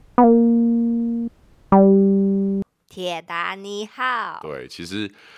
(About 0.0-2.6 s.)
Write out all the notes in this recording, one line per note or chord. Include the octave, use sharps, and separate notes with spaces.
B3
A#3
G3